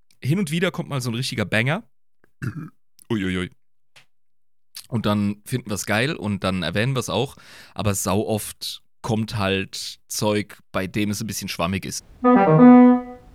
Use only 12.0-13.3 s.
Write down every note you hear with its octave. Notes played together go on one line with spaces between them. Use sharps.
B3
G3
D#3
B3